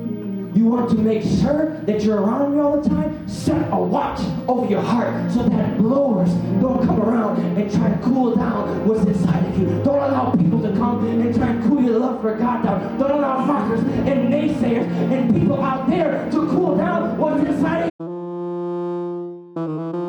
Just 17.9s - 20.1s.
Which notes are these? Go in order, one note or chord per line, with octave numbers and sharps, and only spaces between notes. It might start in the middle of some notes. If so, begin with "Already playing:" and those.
E3
F3
E3
D#3
E3
F3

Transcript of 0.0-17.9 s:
You want to make sure that you're around me all the time? Set a watch over your heart so that blowers don't come around and try to cool down what's inside of you. Don't allow people to come and try and cool your love for God down. Don't allow mockers and naysayers and people out there to cool down what's inside of